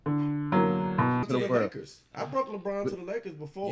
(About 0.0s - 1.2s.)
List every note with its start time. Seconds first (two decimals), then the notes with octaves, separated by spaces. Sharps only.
0.06 D3
0.52 F#3 A#3
0.98 B2